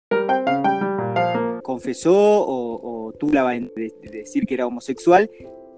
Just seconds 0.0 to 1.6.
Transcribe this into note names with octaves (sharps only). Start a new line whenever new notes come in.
G3 A#4
C4 G5
C#3 F5
G3 G5
G3
A#2
F3 F5
A#3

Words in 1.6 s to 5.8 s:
confesó o, tuvo la de, decir que era homosexual.